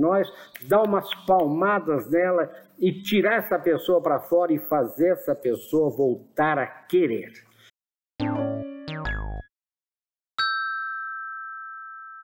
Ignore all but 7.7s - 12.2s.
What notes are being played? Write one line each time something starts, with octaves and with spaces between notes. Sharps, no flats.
A2 C4 D4
C#4 D5
D#3
G#1 G#6
E6 G6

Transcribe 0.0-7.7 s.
nós, dar umas palmadas nela e tirar essa pessoa para fora e fazer essa pessoa voltar a querer.